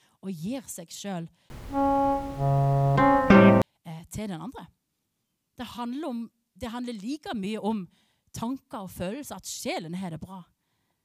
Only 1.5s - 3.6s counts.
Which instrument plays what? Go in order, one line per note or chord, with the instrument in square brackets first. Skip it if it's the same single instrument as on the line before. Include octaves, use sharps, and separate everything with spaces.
[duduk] C#4
C#3
[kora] C4 [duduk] C#4
[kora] A2 C3 G4 [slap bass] G3 [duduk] G#3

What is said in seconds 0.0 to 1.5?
og gir seg sjøl